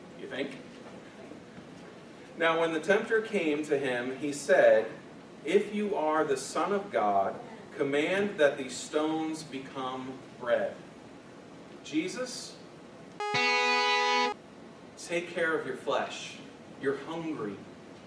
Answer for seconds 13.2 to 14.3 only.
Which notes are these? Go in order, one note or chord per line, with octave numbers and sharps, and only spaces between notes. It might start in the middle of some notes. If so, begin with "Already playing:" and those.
Already playing: G#4
B3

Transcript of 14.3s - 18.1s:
take care of your flesh. You're hungry.